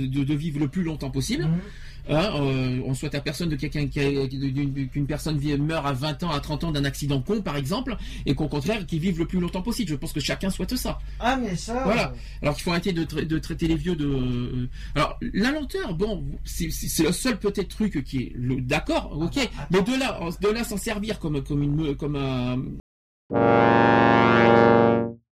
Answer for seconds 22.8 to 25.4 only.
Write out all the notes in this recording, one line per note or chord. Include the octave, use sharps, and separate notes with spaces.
C#2 F#2 A#2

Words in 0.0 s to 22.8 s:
de vivre le plus longtemps possible. Hein, euh, on souhaite à personne de quelqu'un qui a- d'une- qu'une personne vie- meure à 20 ans, à 30 ans d'un accident con, par exemple, et qu'au contraire, qu'il vive le plus longtemps possible. Je pense que chacun souhaite ça. Ah, mais ça. Voilà. euh, Alors qu'il faut arrêter de, tra- de traiter les vieux de. euh, Alors la lenteur, bon, c'est le seul peut-être truc qui est le d'accord, ok. Ah bah, Mais de là, de là s'en servir comme comme une comme un-